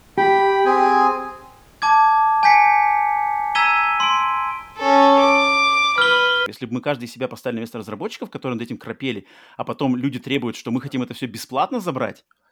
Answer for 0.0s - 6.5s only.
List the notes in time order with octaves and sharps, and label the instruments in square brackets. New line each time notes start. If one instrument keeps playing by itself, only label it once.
[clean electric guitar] G4 [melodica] G5 B5
[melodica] C4 G#4 G#5
[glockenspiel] A5 D6 G#6
G#5 G6 B6 C#7
A#5 E6 G#6 B6 D#7 G7
C6 D7
[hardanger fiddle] C#4 A4
D6
[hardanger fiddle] B4 [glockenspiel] F6 G7